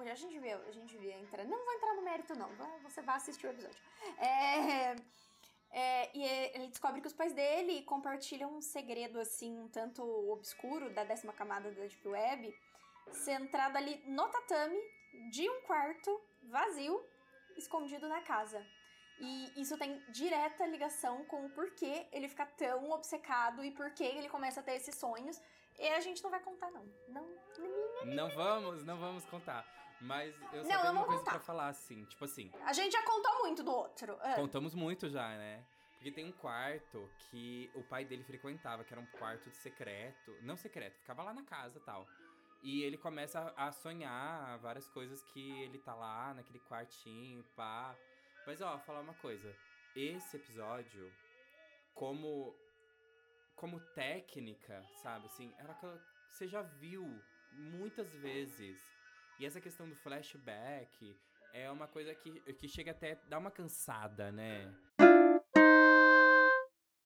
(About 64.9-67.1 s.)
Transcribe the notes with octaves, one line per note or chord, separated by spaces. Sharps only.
D4 E4 F4
D#4 C5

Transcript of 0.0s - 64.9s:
A gente vê, a gente vê entrar. Não vou entrar no mérito, não. Você vai assistir o episódio. É, é, e ele descobre que os pais dele compartilham um segredo, assim, um tanto obscuro da décima camada da Deep Web, centrado ali no tatame de um quarto vazio, escondido na casa. E isso tem direta ligação com o porquê ele fica tão obcecado e porquê ele começa a ter esses sonhos. E a gente não vai contar, não. Não, não vamos, não vamos contar. Mas eu só não, tenho uma coisa contar. pra falar, assim, tipo assim. A gente já contou muito do outro. É. Contamos muito já, né? Porque tem um quarto que o pai dele frequentava, que era um quarto de secreto. Não secreto, ficava lá na casa tal. E ele começa a sonhar várias coisas que ele tá lá naquele quartinho, pá. Mas ó, falar uma coisa. Esse episódio, como como técnica, sabe, assim, era que você já viu muitas vezes. E essa questão do flashback é uma coisa que, que chega até a dar uma cansada, né?